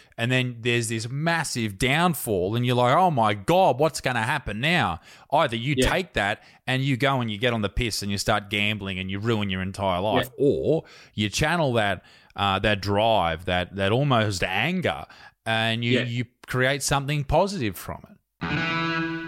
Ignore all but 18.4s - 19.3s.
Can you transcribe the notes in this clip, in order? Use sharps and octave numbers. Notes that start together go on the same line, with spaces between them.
E2
D3
E3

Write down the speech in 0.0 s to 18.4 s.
and then there's this massive downfall, and you're like, oh my god, what's going to happen now? Either you yeah. take that and you go and you get on the piss and you start gambling and you ruin your entire life, yeah. or you channel that uh, that drive, that that almost anger, and you you create something positive from it.